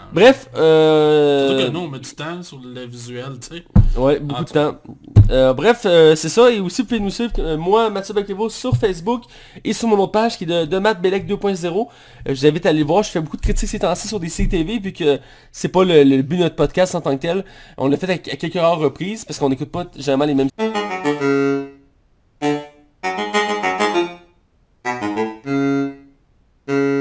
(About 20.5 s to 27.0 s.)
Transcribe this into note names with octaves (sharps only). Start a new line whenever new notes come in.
A3
G#3
F#3
D3
C#3
D3
F#3
G#3
G#3
G#3
F#3
G#3
F3
B2
G#2
A2
C#3
C#3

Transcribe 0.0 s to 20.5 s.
Bref, Surtout euh... que nous on met du temps sur le visuel, tu sais. Ouais, beaucoup de temps. Euh, bref, euh, c'est ça. Et aussi, vous pouvez nous suivre, euh, moi, Mathieu Baclevo, sur Facebook et sur mon autre page qui est de, de Matt Bellec 2.0. Euh, je vous invite à aller voir. Je fais beaucoup de critiques ces temps-ci sur des CTV vu que c'est pas le, le but de notre podcast en tant que tel. On l'a fait à, à quelques rares reprises parce qu'on n'écoute pas généralement les mêmes